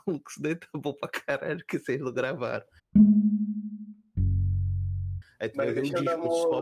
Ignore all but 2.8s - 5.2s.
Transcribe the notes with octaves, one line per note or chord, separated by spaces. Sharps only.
G#3 A3
F#1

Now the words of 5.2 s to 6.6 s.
Aí tu vai ver o disco uma- só